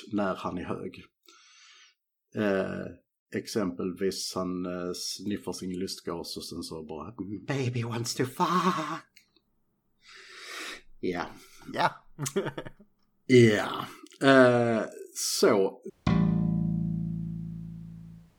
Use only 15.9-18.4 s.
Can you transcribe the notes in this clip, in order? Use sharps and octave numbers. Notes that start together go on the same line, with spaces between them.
A1 G3